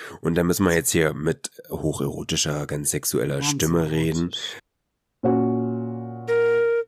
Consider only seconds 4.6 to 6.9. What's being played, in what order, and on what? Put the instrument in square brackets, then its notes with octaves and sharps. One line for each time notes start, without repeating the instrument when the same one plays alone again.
[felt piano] A#2 C#4 F#4
[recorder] A#4